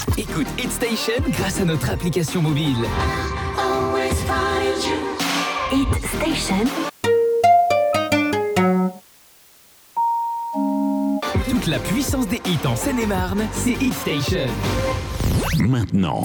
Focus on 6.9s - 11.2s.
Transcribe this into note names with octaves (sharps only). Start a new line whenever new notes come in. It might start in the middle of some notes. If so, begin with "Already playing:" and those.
A#4
F5
D5
D#4
D4
G#4
F#3
A#5
G#3 C#4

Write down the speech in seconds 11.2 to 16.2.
Toute la puissance des hits en Seine-et-Marne, c'est Hit Station. maintenant.